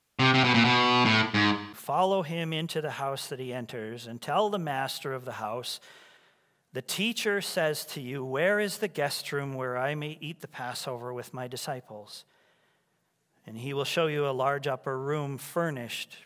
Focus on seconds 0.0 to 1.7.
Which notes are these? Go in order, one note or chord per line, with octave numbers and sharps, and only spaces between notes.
C3
C3
B2
A#2
B2
A2
G#2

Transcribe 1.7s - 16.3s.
Follow him into the house that he enters, and tell the master of the house, The teacher says to you, Where is the guest room where I may eat the Passover with my disciples? And he will show you a large upper room furnished.